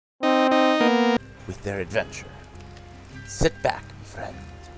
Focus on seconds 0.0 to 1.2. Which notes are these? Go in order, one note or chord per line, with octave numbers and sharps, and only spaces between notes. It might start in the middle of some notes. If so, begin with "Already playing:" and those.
C4 D#4
D#4
A#3 B3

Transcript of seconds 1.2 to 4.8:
with their adventure. Sit back, my friend,